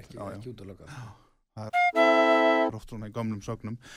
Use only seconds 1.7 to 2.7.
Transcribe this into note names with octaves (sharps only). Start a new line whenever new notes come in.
F5
C4 E4 A4 E5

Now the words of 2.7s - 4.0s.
er oft svona í gamlum sögnum.